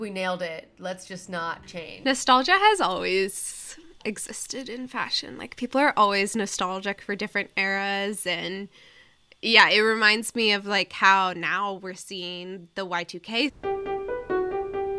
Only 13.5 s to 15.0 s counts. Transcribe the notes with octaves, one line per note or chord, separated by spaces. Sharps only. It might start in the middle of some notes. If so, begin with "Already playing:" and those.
G4
G4
B4
F#4
G4
G4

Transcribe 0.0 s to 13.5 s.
we nailed it. Let's just not change." Nostalgia has always existed in fashion. Like people are always nostalgic for different eras and yeah, it reminds me of like how now we're seeing the Y2K